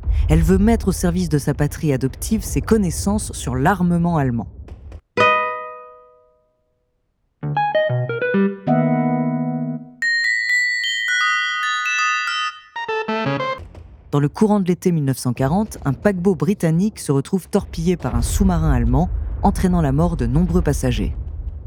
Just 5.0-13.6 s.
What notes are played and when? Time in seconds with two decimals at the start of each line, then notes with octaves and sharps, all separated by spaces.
5.17 B4 D#5
7.43 D2
7.57 G#5
7.75 D#5
7.89 B2
8.09 A#4
8.22 B4
8.34 G3
8.67 D#3 A#3 B3 D#5 E5 F#5
10.02 A#6
10.24 B6
10.49 B6
10.84 G7
11.08 F#6
11.21 D#6
11.63 A6
11.86 E7
11.99 D#6
12.27 F6
12.76 A#5
12.89 A4
13.08 A3
13.26 C#3
13.40 C5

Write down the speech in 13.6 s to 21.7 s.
Dans le courant de l'été 1940, un paquebot britannique se retrouve torpillé par un sous-marin allemand, entraînant la mort de nombreux passagers.